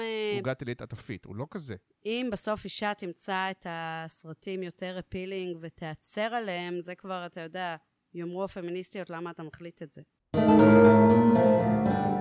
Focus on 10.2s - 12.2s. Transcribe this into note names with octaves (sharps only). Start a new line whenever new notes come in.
D#3 A3
A4
A2 A#4
A3
A#2
F3 A3
D2
D3 G3